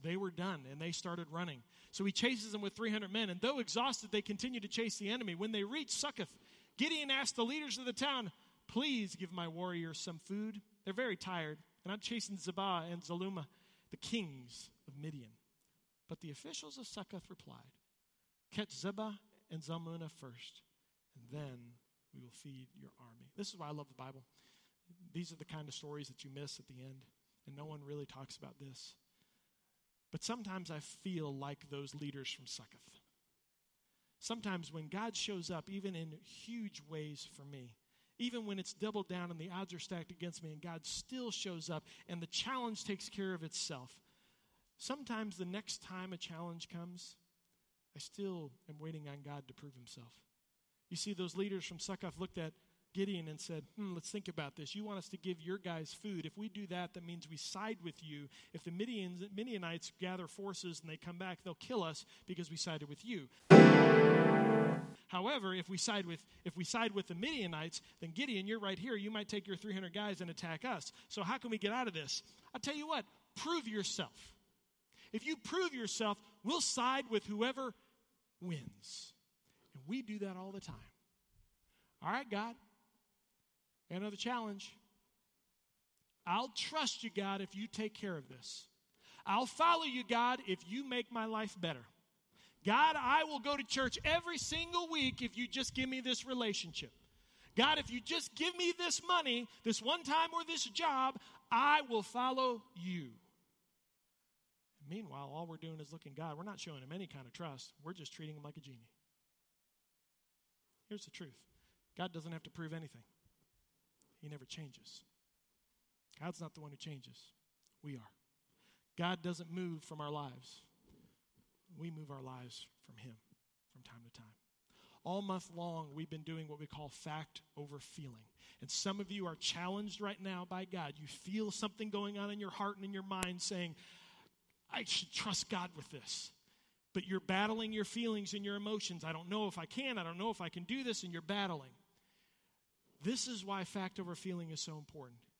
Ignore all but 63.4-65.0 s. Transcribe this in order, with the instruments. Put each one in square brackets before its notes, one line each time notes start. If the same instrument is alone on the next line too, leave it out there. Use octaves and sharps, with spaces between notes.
[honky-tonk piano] D3 E3 G3 A3 A#3 C4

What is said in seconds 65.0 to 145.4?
However, if we side with if we side with the Midianites, then Gideon, you're right here. You might take your 300 guys and attack us. So how can we get out of this? I'll tell you what, prove yourself. If you prove yourself, we'll side with whoever wins. And we do that all the time. All right, God, another challenge. I'll trust you, God, if you take care of this. I'll follow you, God, if you make my life better. God, I will go to church every single week if you just give me this relationship. God, if you just give me this money, this one time or this job, I will follow you. Meanwhile, all we're doing is looking God. We're not showing him any kind of trust. We're just treating him like a genie. Here's the truth God doesn't have to prove anything, He never changes. God's not the one who changes, we are. God doesn't move from our lives, we move our lives from Him from time to time. all month long, we've been doing what we call fact over feeling. And some of you are challenged right now by God. You feel something going on in your heart and in your mind saying, I should trust God with this. But you're battling your feelings and your emotions. I don't know if I can. I don't know if I can do this, and you're battling. This is why fact over feeling is so important.